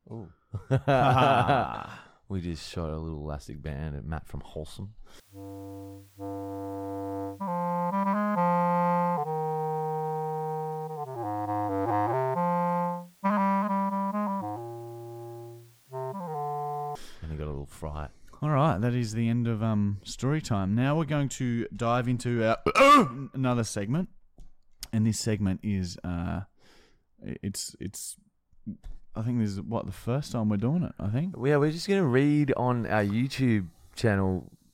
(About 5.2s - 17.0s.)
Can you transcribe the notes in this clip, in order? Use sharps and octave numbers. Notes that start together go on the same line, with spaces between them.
G2
G2
G3
F3
G3
G3
G#3
F3
D3
D#3
D#3
D3
C3
A#2
G#2
G#2
G2
A#2
G#2
A#2
C3
F3
G3
G#3
G3
G#3
G3
G3
G#3
G3
G#2
A#2
C3
G3
F3
D#3
D3